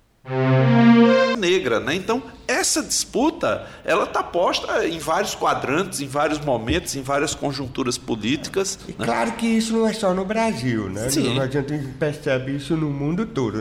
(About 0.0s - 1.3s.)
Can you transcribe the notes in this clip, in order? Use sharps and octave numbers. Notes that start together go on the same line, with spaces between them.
C3
A#3
C5